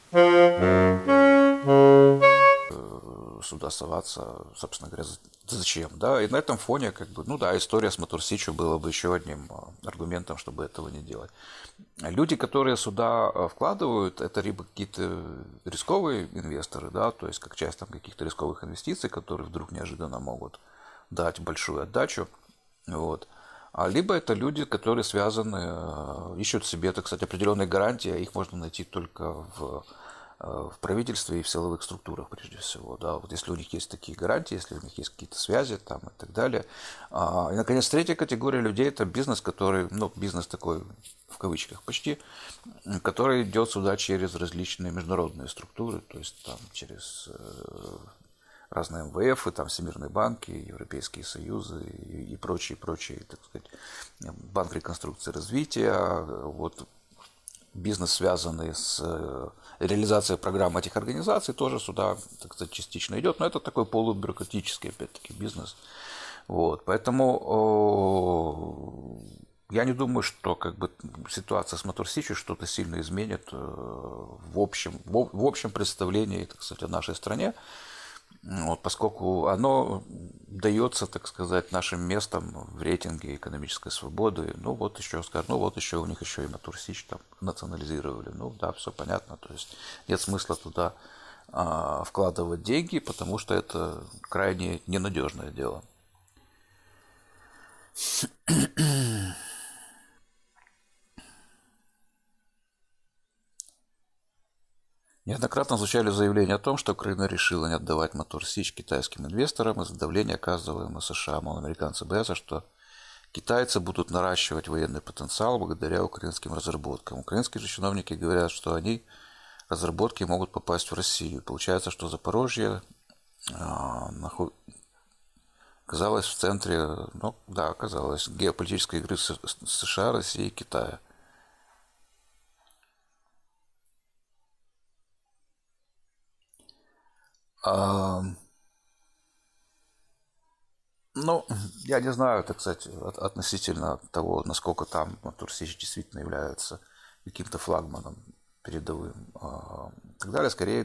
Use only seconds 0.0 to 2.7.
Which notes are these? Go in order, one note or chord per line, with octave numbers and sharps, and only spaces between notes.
F3
F#2
C#4
C#3
C#5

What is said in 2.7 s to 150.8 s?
э, сюда соваться, собственно говоря, зачем. Да? И на этом фоне, как бы, ну да, история с Моторсичью была бы еще одним а, аргументом, чтобы этого не делать. Люди, которые сюда а, вкладывают, это либо какие-то рисковые инвесторы, да, то есть как часть там, каких-то рисковых инвестиций, которые вдруг неожиданно могут дать большую отдачу. Вот. А либо это люди, которые связаны, ищут себе, так сказать, определенные гарантии, а их можно найти только в в правительстве и в силовых структурах прежде всего. Да, вот если у них есть такие гарантии, если у них есть какие-то связи там, и так далее. А, и, наконец, третья категория людей– это бизнес, который, ну, бизнес такой в кавычках почти, который идет сюда через различные международные структуры, то есть там через э, разные МВФ, и там Всемирные банки, Европейские союзы и, прочие, прочие, так сказать, Банк реконструкции развития, вот бизнес, связанный с э, реализацией программ этих организаций, тоже сюда, так сказать, частично идет. Но это такой полубюрократический, опять-таки, бизнес. Вот. Поэтому я не думаю, что как бы, ситуация с Моторсичью что-то сильно изменит э, в общем, в общем представлении так сказать, о нашей стране. Вот, поскольку оно дается, так сказать, нашим местом в рейтинге экономической свободы. Ну, вот еще скажу, ну, вот еще у них еще и Матурсич там национализировали. Ну, да, все понятно. То есть нет смысла туда а, вкладывать деньги, потому что это крайне ненадежное дело. Неоднократно звучали заявления о том, что Украина решила не отдавать мотор Сич китайским инвесторам из-за давления, оказываемого США. Мол, американцы боятся, что китайцы будут наращивать военный потенциал благодаря украинским разработкам. Украинские же чиновники говорят, что они разработки могут попасть в Россию. Получается, что Запорожье а, наход... оказалось в центре, ну да, оказалось, геополитической игры США, России и Китая– А, ну, я не знаю, так сказать, относительно того, насколько там Турсич действительно является каким-то флагманом передовым и так далее. Скорее,